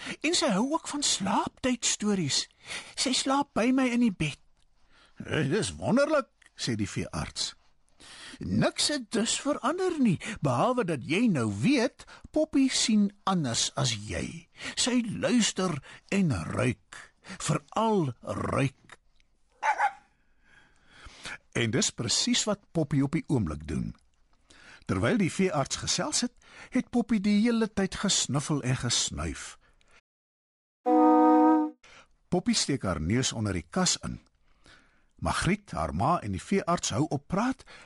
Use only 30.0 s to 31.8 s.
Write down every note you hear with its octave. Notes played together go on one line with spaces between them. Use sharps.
B3 D#4